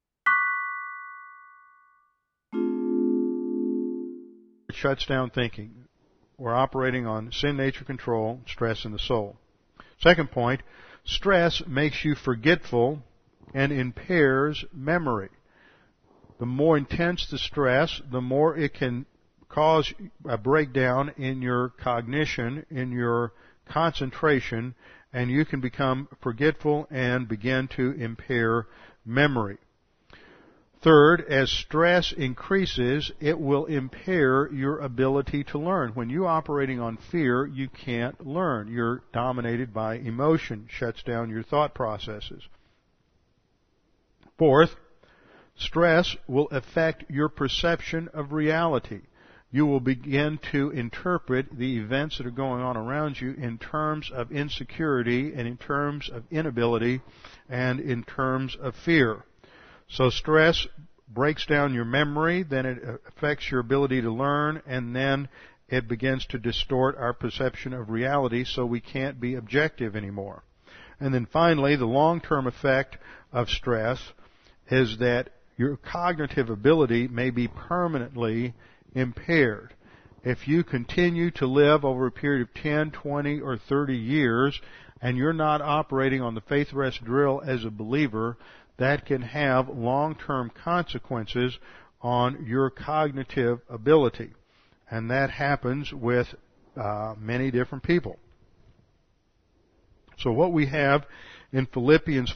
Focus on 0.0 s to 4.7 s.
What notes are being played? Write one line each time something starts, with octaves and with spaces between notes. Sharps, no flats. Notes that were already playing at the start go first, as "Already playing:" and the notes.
C#6 D6 F#6 B6
A3 C4 D4 F4 G#4